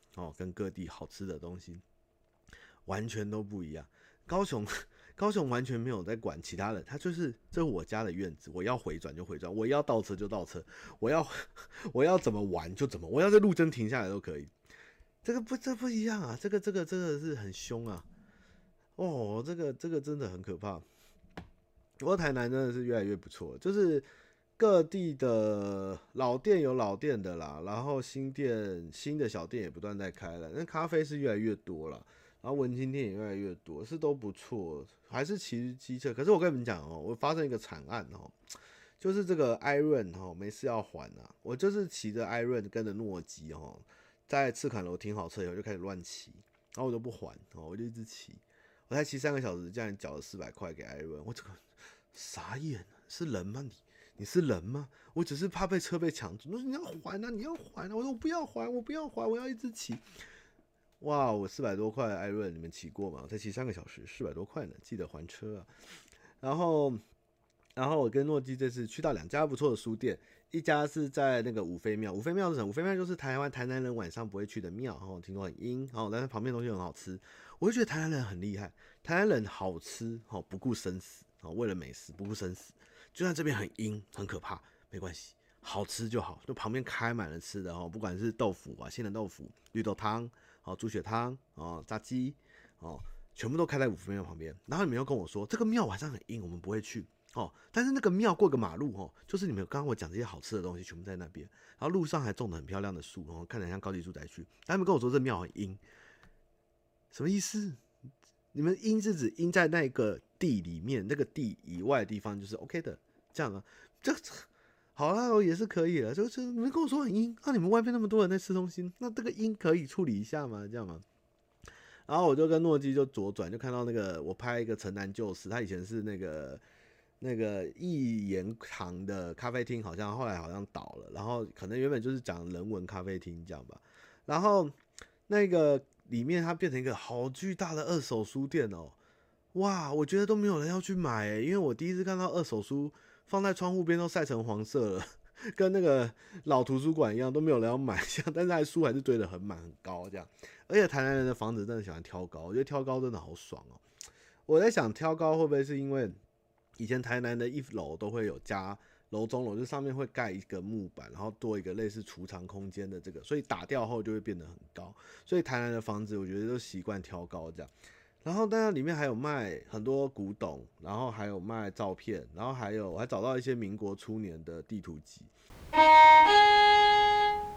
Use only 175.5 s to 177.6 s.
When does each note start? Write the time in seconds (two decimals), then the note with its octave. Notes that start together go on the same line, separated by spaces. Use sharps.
175.74 D#4
176.27 G#4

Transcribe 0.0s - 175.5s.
哦，跟各地好吃的东西完全都不一样。高雄，高雄完全没有在管其他的，他就是这是我家的院子，我要回转就回转，我要倒车就倒车，我要我要怎么玩就怎么，我要在路灯停下来都可以。这个不，这不一样啊！这个，这个，真的是很凶啊！哦，这个，这个真的很可怕。不过台南真的是越来越不错，就是各地的老店有老店的啦，然后新店新的小店也不断在开了。那咖啡是越来越多了，然后文青店也越来越多，是都不错。还是骑机车，可是我跟你们讲哦，我发生一个惨案哦，就是这个 iRun 哦，没事要还啊，我就是骑着 iRun 跟着诺基哦。在赤崁楼停好车以后就开始乱骑，然后我都不还哦，我就一直骑，我才骑三个小时，竟然缴了四百块给艾伦，我这个傻眼，是人吗你？你是人吗？我只是怕被车被抢走。”说：“你要还啊，你要还啊！”我说：“我不要还，我不要还，我要一直骑。”哇，我四百多块艾伦，你们骑过吗？我才骑三个小时，四百多块呢，记得还车啊。然后，然后我跟诺基这次去到两家不错的书店，一家是在那个五妃庙。五妃庙是什么？五妃庙就是台湾台南人晚上不会去的庙，然后听说很阴，然后但是旁边东西很好吃。我就觉得台南人很厉害，台南人好吃，哦，不顾生死，哦，为了美食不顾生死，就算这边很阴很可怕，没关系，好吃就好。就旁边开满了吃的哦，不管是豆腐啊、鲜的豆腐、绿豆汤。哦，猪血汤哦，炸鸡哦，全部都开在五妃庙旁边。然后你们又跟我说，这个庙晚上很阴，我们不会去哦。但是那个庙过个马路哦，就是你们刚刚我讲这些好吃的东西，全部在那边。然后路上还种的很漂亮的树哦，看起来像高级住宅区。他们跟我说这庙很阴，什么意思？你们阴是指阴在那个地里面，那个地以外的地方就是 OK 的，这样啊？这。好了，也是可以了。就是你们跟我说很阴，那、你们外面那么多人在吃东西，那这个阴可以处理一下吗？这样吗？然后我就跟诺基就左转，就看到那个我拍一个城南旧事，他以前是那个那个一言堂的咖啡厅，好像后来好像倒了。然后可能原本就是讲人文咖啡厅这样吧。然后那个里面它变成一个好巨大的二手书店哦，哇，我觉得都没有人要去买，因为我第一次看到二手书。放在窗户边都晒成黄色了，跟那个老图书馆一样，都没有人要买。像， 但是还书还是堆得很满很高这样。而且台南人的房子真的喜欢挑高，我觉得挑高真的好爽哦。我在想挑高会不会是因为以前台南的一楼都会有加楼中楼，就上面会盖一个木板，然后多一个类似储藏空间的这个，所以打掉后就会变得很高。所以台南的房子我觉得都习惯挑高这样。然后，当然里面还有卖很多古董，然后还有卖照片，然后还有我还找到一些民国初年的地图集，